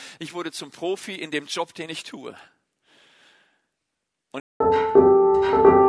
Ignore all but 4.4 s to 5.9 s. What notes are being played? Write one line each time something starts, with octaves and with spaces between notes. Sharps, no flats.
A4
G4
A4
G4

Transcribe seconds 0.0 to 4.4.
ich wurde zum Profi in dem Job, den ich tue. Und